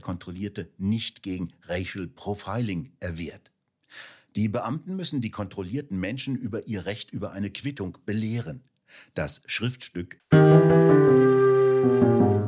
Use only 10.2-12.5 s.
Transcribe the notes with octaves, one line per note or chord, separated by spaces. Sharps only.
D#3 G4
E3
E3
D3
C3
B2
A#2
G#2